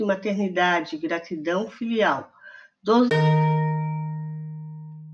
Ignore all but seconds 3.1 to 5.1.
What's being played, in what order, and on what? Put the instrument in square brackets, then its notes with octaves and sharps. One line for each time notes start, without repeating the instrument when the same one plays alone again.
[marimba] D#3 [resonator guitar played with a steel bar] A#4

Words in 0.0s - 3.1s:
de maternidade e gratidão filial dos